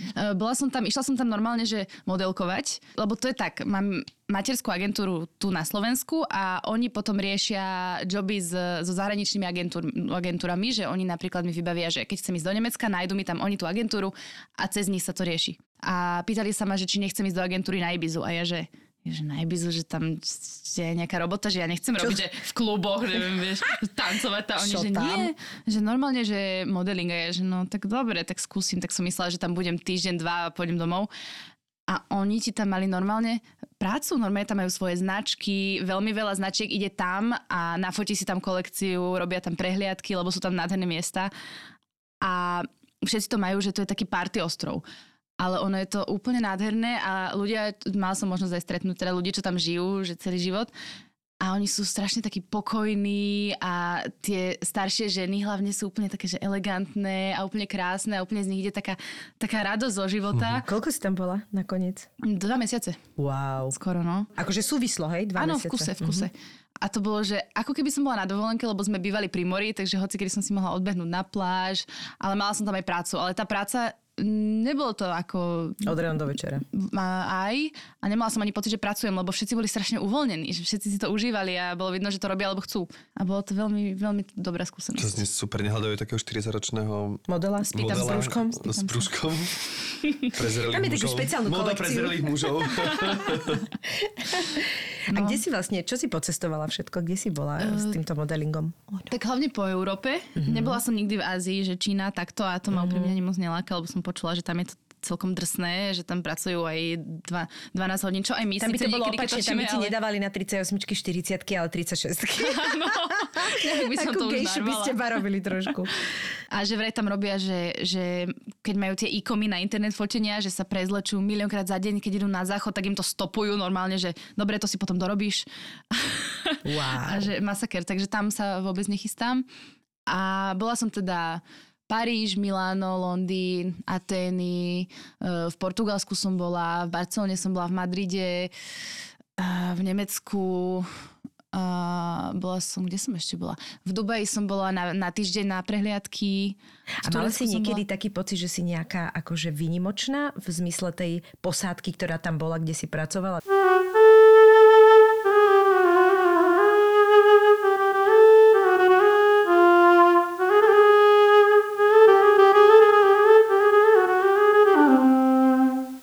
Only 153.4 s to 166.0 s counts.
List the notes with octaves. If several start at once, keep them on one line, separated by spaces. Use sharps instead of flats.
G4
F#4
A4
G4
G#4
G4
G4
F#4
F4
F#4
G4
F#4
F4
E4
F#4
F4
G#4
G4
G4
G4
A4
G4
F#4
F#4
F#4
G#4
F4
F#4
G#4
A4
G4
G#4
G#4
A4
G4
G#4
G4
G#4
A4
G#4
G#4
G4
G#4
A4
G4
G#4
G#4
A4
F#4
F#4
G4
G#4
G#4
G4
D4
C4
C4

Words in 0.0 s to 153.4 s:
E, Bola som tam, išla som tam normálne, že modelkovať, lebo to je tak, mám materskú agentúru tu na Slovensku a oni potom riešia joby s, so zahraničnými agentúr, agentúrami, že oni napríklad mi vybavia, že keď chcem ísť do Nemecka, nájdu mi tam oni tú agentúru a cez nich sa to rieši. A pýtali sa ma, že či nechcem ísť do agentúry na Ibizu a ja, že že na Ibizu, že tam je nejaká robota, že ja nechcem Čo? robiť, že v kluboch, neviem, vieš, tancovať a oni, Čo že tam? nie, že normálne, že modeling a ja, že no tak dobre, tak skúsim, tak som myslela, že tam budem týždeň, dva a pôjdem domov. A oni ti tam mali normálne prácu, normálne tam majú svoje značky, veľmi veľa značiek ide tam a nafotí si tam kolekciu, robia tam prehliadky, lebo sú tam nádherné miesta a všetci to majú, že to je taký party ostrov. Ale ono je to úplne nádherné a ľudia, mal som možnosť aj stretnúť teda ľudí, čo tam žijú, že celý život, a oni sú strašne takí pokojní a tie staršie ženy hlavne sú úplne také, že elegantné a úplne krásne a úplne z nich ide taká, taká radosť zo života. Mm-hmm. Koľko si tam bola nakoniec? Dva mesiace. Wow. Skoro, no. Akože súvislo, hej? Dva Áno, mesiace. v kuse, v kuse. Mm-hmm. A to bolo, že ako keby som bola na dovolenke, lebo sme bývali pri mori, takže hoci kedy som si mohla odbehnúť na pláž, ale mala som tam aj prácu. Ale tá práca nebolo to ako... Od rána do večera. Aj. A nemala som ani pocit, že pracujem, lebo všetci boli strašne uvoľnení, že všetci si to užívali a bolo vidno, že to robia, alebo chcú. A bolo to veľmi, veľmi dobrá To skúsenosť. znie super, nehľadajú takého 40-ročného Modela? Spýtam modela s brúškom. s brúškom. Prezrelých Tam je takú mužov. špeciálnu Moda kolekciu. prezrelých mužov. A kde si vlastne, čo si pocestovala všetko? Kde si bola Eh, s týmto modelingom? Tak hlavne po Európe. Mm-hmm. Nebola som nikdy v Ázii, že Čína takto a to ma mm-hmm. úplne ani moc neláka, lebo som počula, že tam je to celkom drsné, že tam pracujú aj dva, 12 hodín, čo aj my Tam by to bolo opačne, tam by ti ale- nedávali na 38 40 ale 36 Áno, by som Takú to už by ste barobili trošku. A že vraj tam robia, že, že keď majú tie e-komy na internet fotenia, že sa prezlečujú miliónkrát za deň, keď idú na záchod, tak im to stopujú normálne, že dobre, to si potom dorobíš. Wow. A že masaker, takže tam sa vôbec nechystám. A bola som teda Paríž, Miláno, Londýn, Atény, e, v Portugalsku som bola, v Barcelone som bola, v Madride, e, v Nemecku, a bola som, kde som ešte bola? V Dubaji som bola na, na týždeň na prehliadky. A mala si niekedy bola- taký pocit, že si nejaká akože výnimočná v zmysle tej posádky, ktorá tam bola, kde si pracovala?